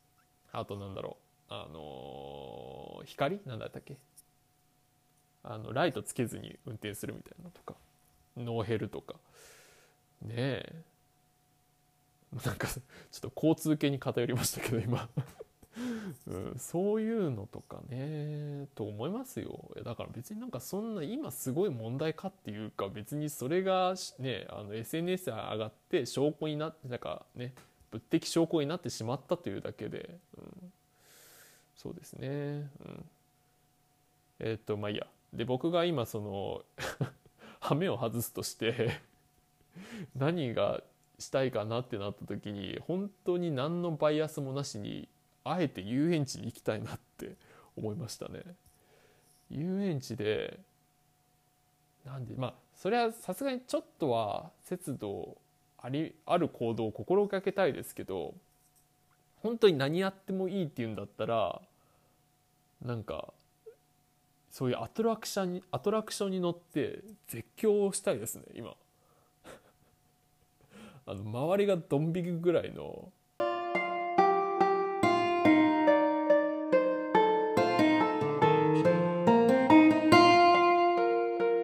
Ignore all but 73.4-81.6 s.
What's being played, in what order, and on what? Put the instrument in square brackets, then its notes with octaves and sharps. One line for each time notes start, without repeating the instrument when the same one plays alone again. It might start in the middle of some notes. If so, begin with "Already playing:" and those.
Already playing: [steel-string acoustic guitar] F4 [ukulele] D5
[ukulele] F5
G4
G4
[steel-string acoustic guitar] F4 [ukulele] F5
[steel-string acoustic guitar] D#4 [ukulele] F5
[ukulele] D5
D5
C5
A4
[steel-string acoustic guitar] F4 [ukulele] C5
[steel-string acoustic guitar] D#4
[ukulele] A4
[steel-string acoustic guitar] D3
[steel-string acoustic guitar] D#3 [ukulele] A4
[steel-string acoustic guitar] F3 [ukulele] C5
[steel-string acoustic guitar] A#3 [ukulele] A#5
[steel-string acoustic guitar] C4
[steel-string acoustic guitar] D#4 [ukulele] A#5
[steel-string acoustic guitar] D#4
[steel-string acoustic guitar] F4 [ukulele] F5
[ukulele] F5
A#4
A#4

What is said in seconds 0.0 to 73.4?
あとなんだろうあの、光？なんだったっけ？あのライトつけずに運転するみたいなのとか。ノーヘルとか。ねえ。なんかちょっと交通系に偏りましたけど今。うん、そういうのとかねと思いますよ。だから別になんかそんな今すごい問題かっていうか別にそれがねあの SNS が上がって証拠になってなんかね 物的証拠になってしまったというだけで、うん、そうですね。うん。えー、っとまあいいや。で僕が今その羽目を外すとして何がしたいかなってなった時に本当に何のバイアスもなしにあえて遊園地に行きたいなって思いましたね。遊園地でなんでまあそれはさすがにちょっとは節度ありある行動を心がけたいですけど本当に何やってもいいっていうんだったらなんかそういうアトラクションにアトラクションに乗って絶叫をしたいですね今。あの周りがドン引きぐらいの